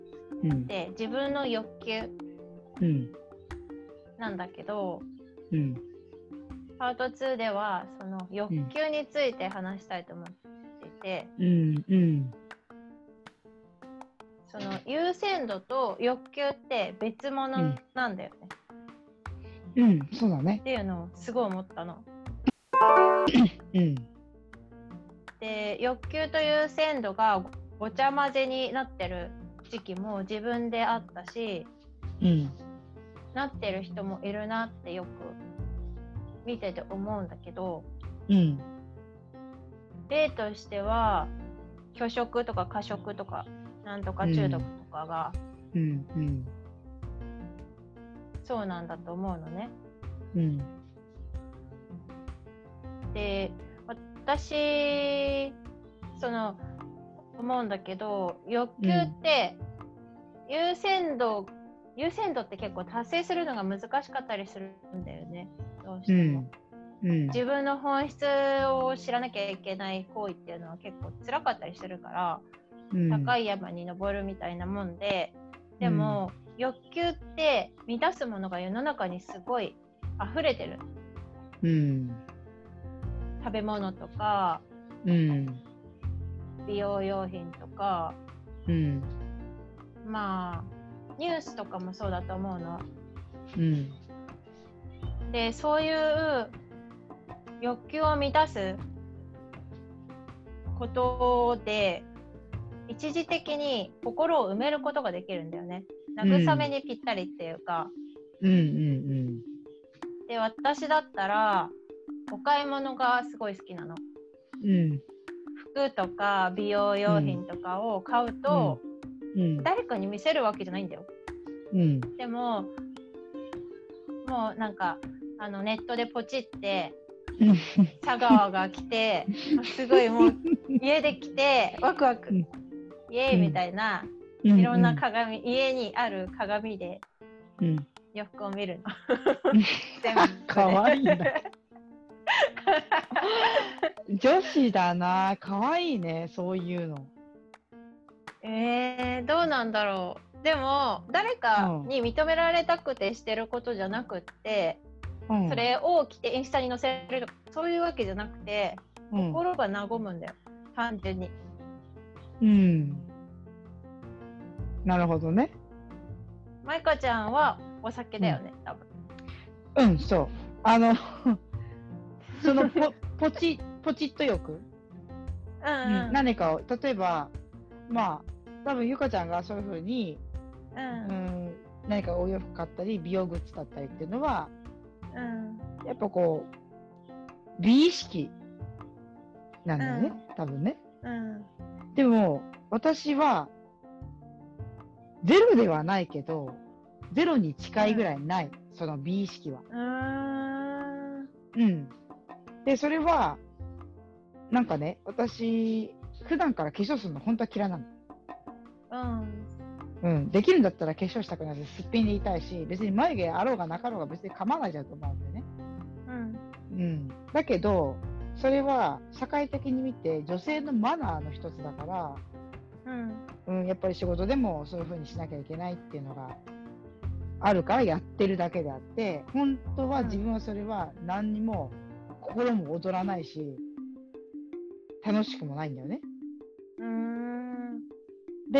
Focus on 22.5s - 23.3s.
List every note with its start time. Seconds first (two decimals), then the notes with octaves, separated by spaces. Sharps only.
22.73 C5
22.81 A3
22.88 D5
22.96 F#4